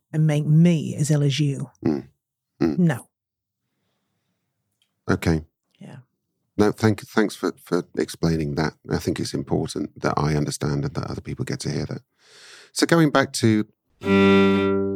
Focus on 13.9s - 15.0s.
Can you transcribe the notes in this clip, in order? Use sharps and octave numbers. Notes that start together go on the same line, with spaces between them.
G2 G3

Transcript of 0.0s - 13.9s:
and make me as ill as you. Mm. Mm. No. Okay. Yeah. No, thank thanks for, for explaining that. I think it's important that I understand and that other people get to hear that. So going back to